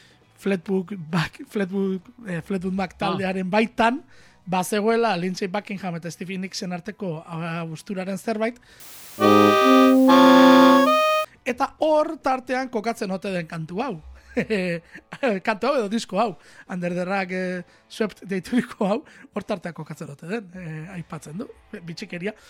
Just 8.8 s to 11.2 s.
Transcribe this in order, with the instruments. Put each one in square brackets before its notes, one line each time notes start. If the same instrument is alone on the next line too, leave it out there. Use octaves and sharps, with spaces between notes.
[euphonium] G#2 [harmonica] G4 D#5
[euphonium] C4
[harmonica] F3 C#5 A5
D#5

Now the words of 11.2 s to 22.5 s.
eta hor tartean kokatzen ote den kantu hau. kantu hau edo disko hau. Under the Rug eh, Swept deituriko hau, hor tartean kokatzen ote den, eh, aipatzen du, bitxikeria.